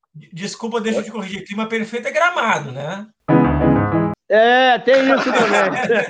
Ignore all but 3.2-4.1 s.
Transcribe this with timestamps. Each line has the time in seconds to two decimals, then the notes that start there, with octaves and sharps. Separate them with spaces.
3.28 C#3 E3 G#3 B3
3.44 D2
3.60 C#3 E3 G#3 B3
3.75 G#2
3.92 E3 G#3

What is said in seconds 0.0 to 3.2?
Desculpa, deixa eu te corrigir. Clima perfeito é gramado, né?